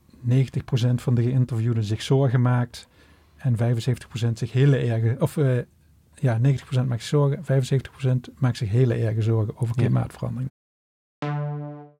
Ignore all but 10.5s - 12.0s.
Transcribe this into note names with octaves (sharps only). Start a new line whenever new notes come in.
D3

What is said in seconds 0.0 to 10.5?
90% van de geïnterviewden zich zorgen maakt. En 75% zich hele erge... Of, uh, ja, 90% maakt zich zorgen, 75% maakt zich hele erge zorgen over klimaatverandering.